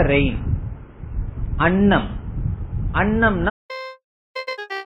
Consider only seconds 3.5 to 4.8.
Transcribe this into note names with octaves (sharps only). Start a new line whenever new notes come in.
C5
C5
C5
G#4
G4